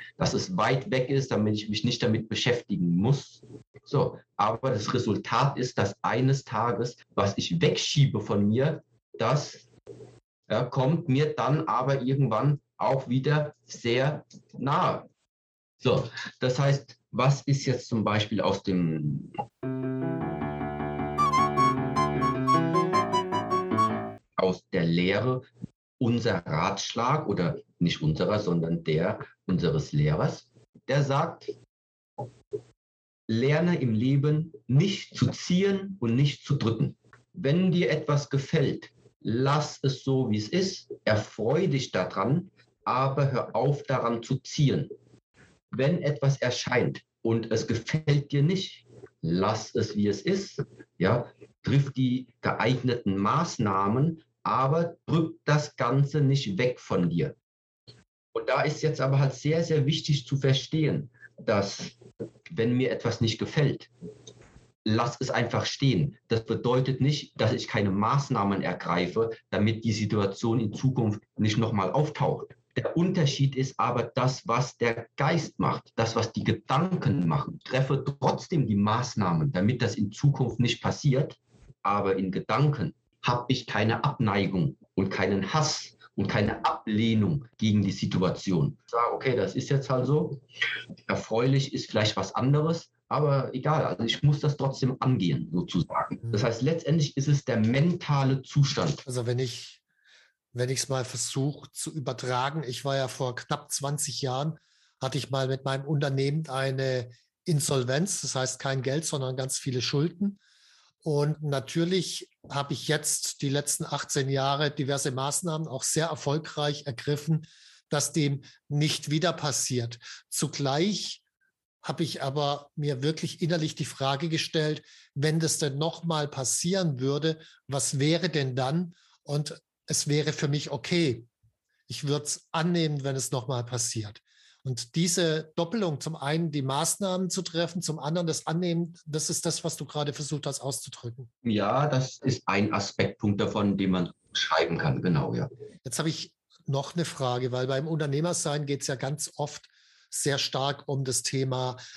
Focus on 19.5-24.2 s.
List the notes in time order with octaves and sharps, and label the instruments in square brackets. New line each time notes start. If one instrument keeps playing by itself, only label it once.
[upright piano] C3
C3
E3
D2
D2
D2
D2
D2
[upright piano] D2 [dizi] D6
[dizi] C#6
C6
[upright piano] D2 [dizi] C#6
[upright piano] C3 [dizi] C#6
[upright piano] D2
[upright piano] D2 [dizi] C6
[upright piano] C3
[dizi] C#6
[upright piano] C3
[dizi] C#6
[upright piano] E3
[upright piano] F#3 [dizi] C6
[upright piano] A1 [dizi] C6
[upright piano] F#3 [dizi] B5
[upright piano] A1 [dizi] B5
[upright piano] F#3 [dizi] C#6
[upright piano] A2
[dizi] C#6
[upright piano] A1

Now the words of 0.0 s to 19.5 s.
Dass es weit weg ist, damit ich mich nicht damit beschäftigen muss. So, aber das Resultat ist, dass eines Tages, was ich wegschiebe von mir, das ja, kommt mir dann aber irgendwann auch wieder sehr nahe. So, das heißt, was ist jetzt zum Beispiel aus, dem,